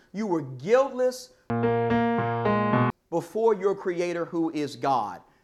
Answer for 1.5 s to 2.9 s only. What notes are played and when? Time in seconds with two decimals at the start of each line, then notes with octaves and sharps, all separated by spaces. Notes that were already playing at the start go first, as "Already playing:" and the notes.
Already playing: A#2
1.63 A#3
1.90 A#3
2.18 A#2
2.45 G#3
2.73 B2